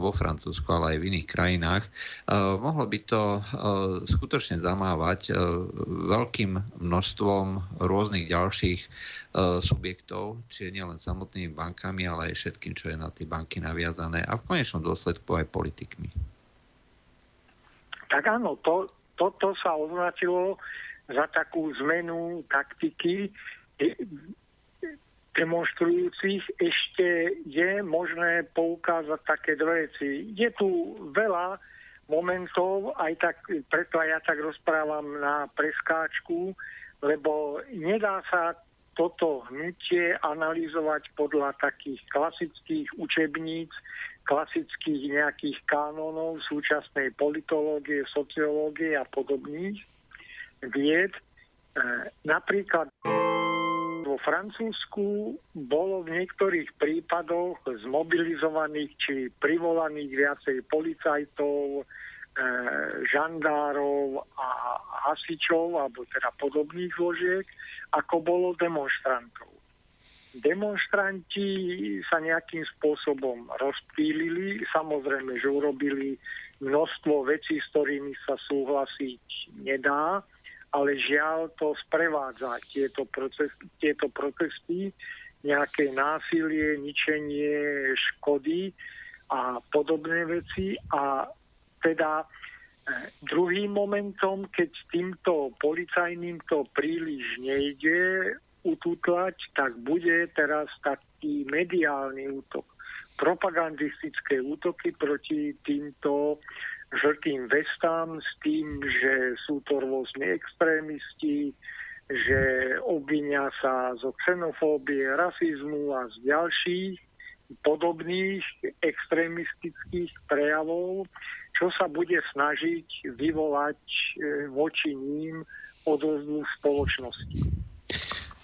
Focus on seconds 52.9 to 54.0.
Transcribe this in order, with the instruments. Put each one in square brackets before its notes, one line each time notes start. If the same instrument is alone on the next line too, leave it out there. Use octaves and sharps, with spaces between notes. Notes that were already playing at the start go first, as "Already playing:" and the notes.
[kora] E3 A3 C5 [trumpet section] C6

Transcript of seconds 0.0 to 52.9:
vo Francúzsku, ale aj v iných krajinách, e, mohlo by to e, skutočne zamávať veľkým množstvom rôznych ďalších subjektov, čiže nielen samotnými bankami, ale aj všetkým, čo je na tie banky naviazané a v konečnom dôsledku aj politikmi. Tak áno, to, toto sa označilo za takú zmenu taktiky demonstrujúcich ešte je možné poukázať také dve veci. Je tu veľa momentov, aj tak, preto aj ja tak rozprávam na preskáčku, lebo nedá sa toto hnutie analyzovať podľa takých klasických učebníc, klasických nejakých kánonov súčasnej politológie, sociológie a podobných vied, napríklad